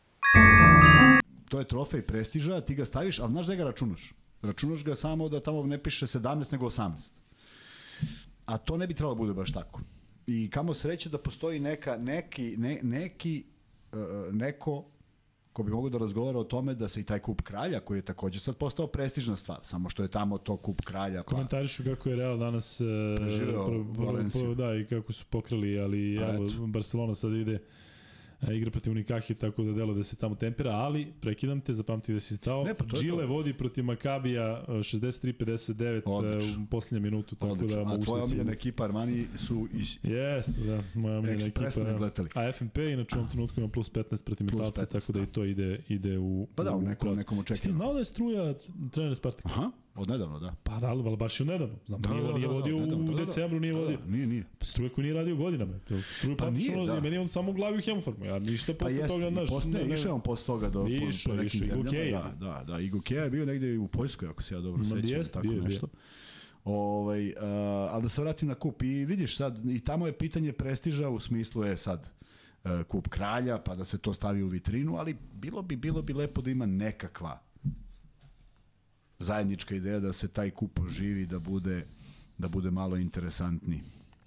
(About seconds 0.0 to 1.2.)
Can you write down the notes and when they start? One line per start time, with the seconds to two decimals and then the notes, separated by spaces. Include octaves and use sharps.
0.23 C#6 G#6 A#6
0.34 F1 G2 A3 D6 B6 C#7
0.58 A1 E2 D3 D6
0.81 D#6 G#6 F7
0.98 B3 C4